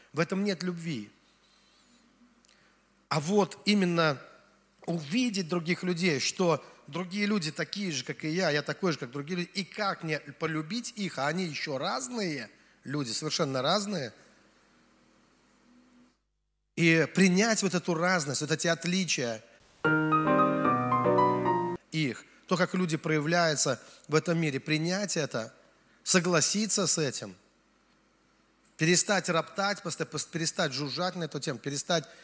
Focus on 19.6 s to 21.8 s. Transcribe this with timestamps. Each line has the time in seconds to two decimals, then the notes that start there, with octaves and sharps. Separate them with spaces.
19.85 D#3 F6
20.12 D#6
20.25 G3 C4
20.38 D#6
20.65 B2 D6
20.92 C6
21.04 F#3 B3 D4
21.18 B5
21.45 F3 A#5